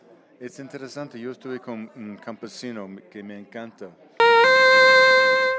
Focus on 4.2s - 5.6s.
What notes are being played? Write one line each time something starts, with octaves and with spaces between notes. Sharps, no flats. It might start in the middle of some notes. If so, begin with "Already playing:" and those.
Already playing: A#4
C5